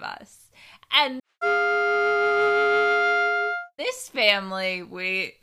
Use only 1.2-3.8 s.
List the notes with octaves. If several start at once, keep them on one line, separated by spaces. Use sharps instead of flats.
G#4 F5